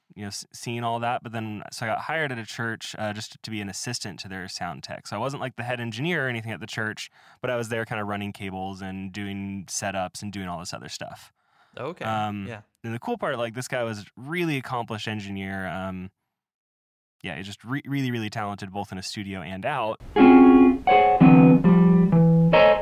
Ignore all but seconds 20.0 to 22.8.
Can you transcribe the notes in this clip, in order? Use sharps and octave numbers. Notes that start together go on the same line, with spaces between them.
C4 C#4 F4 F#4 G#4
G#4 C5 C#5 F#5
D3 E3 F#3 B3 C4
F3 G3
E3
A4 C5 C#5 D#5 G#5 A#5